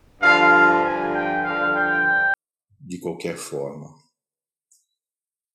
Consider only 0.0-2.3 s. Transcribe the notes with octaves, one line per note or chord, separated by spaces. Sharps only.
G2 D3 F3 F5
G2 D3 F3 G#5
G5
G2 D3 F3 F5
G5